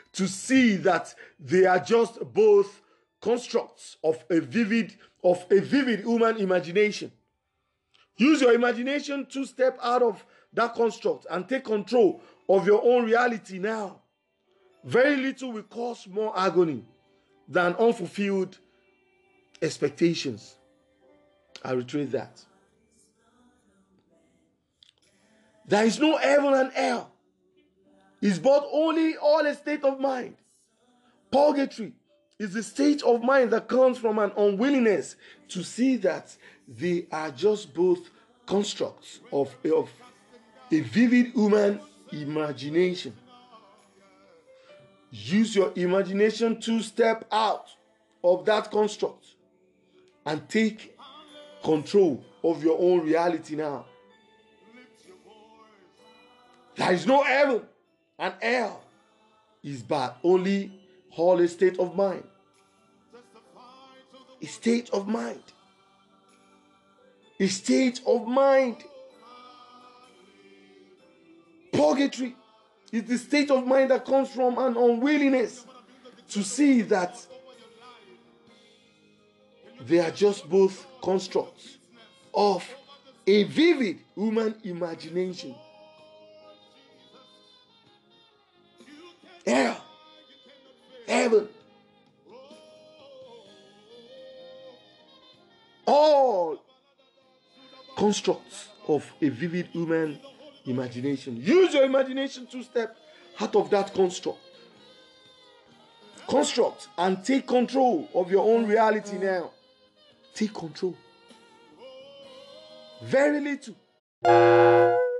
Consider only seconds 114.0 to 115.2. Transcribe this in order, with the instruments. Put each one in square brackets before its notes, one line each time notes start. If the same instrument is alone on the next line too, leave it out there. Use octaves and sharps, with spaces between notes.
[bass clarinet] A#2 [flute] B4 [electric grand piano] F5 G#5